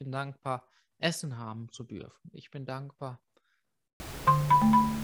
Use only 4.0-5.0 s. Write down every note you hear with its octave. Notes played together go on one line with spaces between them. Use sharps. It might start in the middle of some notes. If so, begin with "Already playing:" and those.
D3 C6
B5
A3
B5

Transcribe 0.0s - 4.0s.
bin dankbar, Essen haben zu dürfen. Ich bin dankbar,